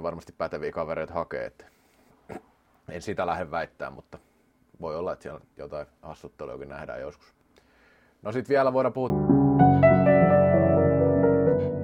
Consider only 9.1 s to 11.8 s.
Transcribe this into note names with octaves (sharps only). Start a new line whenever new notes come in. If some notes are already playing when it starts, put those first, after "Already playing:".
Already playing: D2 G3
C#3
F#1 F#5
E5
F#2
D5
F#1
D5
E3 C#5
A#4
F#1
B4
F#2
A#4
G1 B4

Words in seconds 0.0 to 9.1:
varmasti päteviä kavereita hakee, että en sitä lähde väittämään, mutta voi olla, että siellä jotain hassutteluakin nähdään joskus. No sitten vielä voidaan puhua